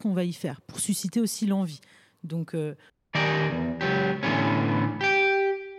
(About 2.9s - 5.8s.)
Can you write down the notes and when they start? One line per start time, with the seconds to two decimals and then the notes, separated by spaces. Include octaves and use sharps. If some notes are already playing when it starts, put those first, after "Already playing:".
3.15 D#3 G4 G#4 A#4 D5
3.51 E2
3.81 C#2 G#2 F#3 G4
4.23 A2 D3 E3 G3 B3 C#4
5.01 G4 G5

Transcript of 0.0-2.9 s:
qu'on va y faire, pour susciter aussi l'envie. Donc, euh,